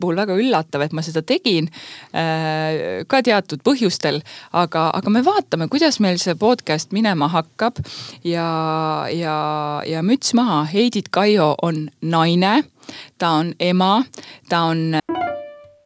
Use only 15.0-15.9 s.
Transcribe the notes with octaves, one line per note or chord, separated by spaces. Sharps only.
E4
F#5
F5
D5